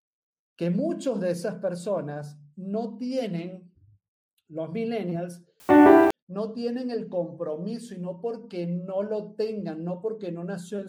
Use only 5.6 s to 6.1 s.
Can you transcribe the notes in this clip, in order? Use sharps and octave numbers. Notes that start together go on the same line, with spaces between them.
D4 F#4
E4 G4